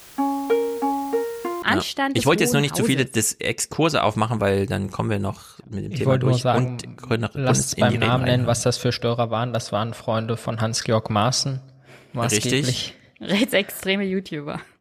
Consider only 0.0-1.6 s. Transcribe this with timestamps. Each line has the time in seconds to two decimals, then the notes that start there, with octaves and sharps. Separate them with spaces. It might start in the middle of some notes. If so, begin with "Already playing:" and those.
0.18 C#4
0.50 A#4
0.82 C#4
1.13 A#4
1.45 F4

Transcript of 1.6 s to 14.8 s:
Anstand Ich des wollte jetzt noch Hohen nicht zu viele des Exkurse aufmachen, weil dann kommen wir noch mit dem Ich Thema wollte nur durch sagen, und lasst beim Namen nennen, was das für Störer waren. Das waren Freunde von Hans-Georg Maaßen. maßgeblich. Rechtsextreme YouTuber.